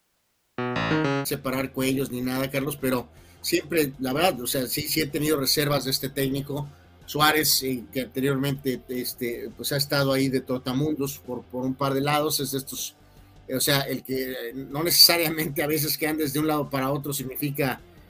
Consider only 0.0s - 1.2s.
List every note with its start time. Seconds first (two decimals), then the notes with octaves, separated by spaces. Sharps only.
0.58 B2
0.76 A1
0.91 D#3
1.04 C#3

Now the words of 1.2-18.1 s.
separar cuellos ni nada, Carlos, pero siempre, la verdad, o sea, sí, sí he tenido reservas de este técnico. Suárez, eh, que anteriormente este, pues ha estado ahí de trotamundos por, por un par de lados, es de estos, o sea, el que no necesariamente a veces que andes de un lado para otro significa